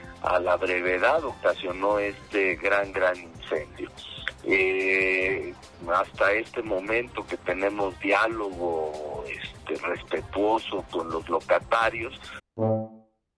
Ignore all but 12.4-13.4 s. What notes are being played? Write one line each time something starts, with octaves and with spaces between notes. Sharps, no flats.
A2